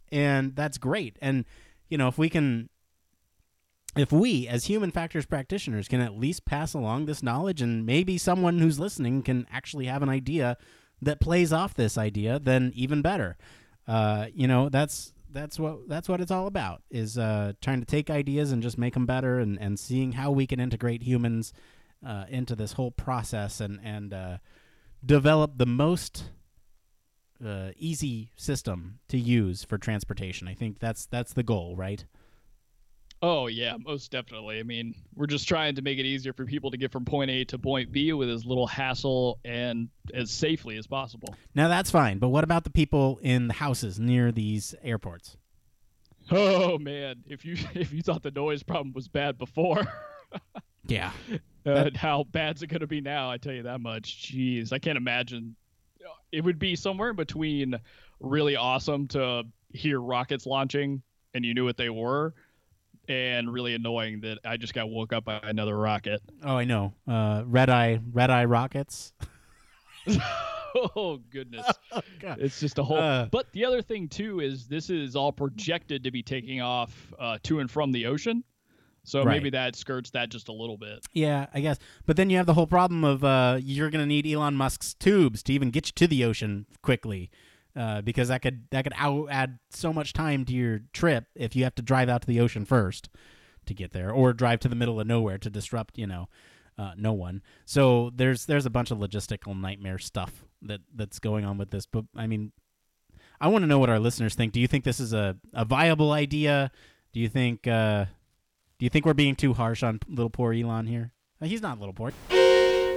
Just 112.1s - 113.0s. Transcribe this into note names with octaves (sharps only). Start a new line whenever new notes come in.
F#4 A#4 C5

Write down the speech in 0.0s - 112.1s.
and that's great. And you know, if we can if we as human factors practitioners can at least pass along this knowledge and maybe someone who's listening can actually have an idea that plays off this idea then even better uh, you know that's that's what that's what it's all about is uh, trying to take ideas and just make them better and, and seeing how we can integrate humans uh, into this whole process and and uh, develop the most uh, easy system to use for transportation. I think that's that's the goal, right? Oh yeah, most definitely. I mean, we're just trying to make it easier for people to get from point A to point B with as little hassle and as safely as possible. Now that's fine, but what about the people in the houses near these airports? Oh man, if you if you thought the noise problem was bad before, yeah, uh, how bad's it going to be now? I tell you that much. Jeez, I can't imagine. It would be somewhere in between really awesome to hear rockets launching and you knew what they were, and really annoying that I just got woke up by another rocket. Oh, I know. Uh, red eye, red eye rockets. oh goodness, oh, it's just a whole. Uh, but the other thing too is this is all projected to be taking off uh, to and from the ocean. So right. maybe that skirts that just a little bit. Yeah, I guess. But then you have the whole problem of uh, you're going to need Elon Musk's tubes to even get you to the ocean quickly, uh, because that could that could out- add so much time to your trip if you have to drive out to the ocean first to get there, or drive to the middle of nowhere to disrupt, you know, uh, no one. So there's there's a bunch of logistical nightmare stuff that that's going on with this. But I mean, I want to know what our listeners think. Do you think this is a, a viable idea? Do you think uh, do you think we're being too harsh on little poor Elon here? Uh, he's not little poor.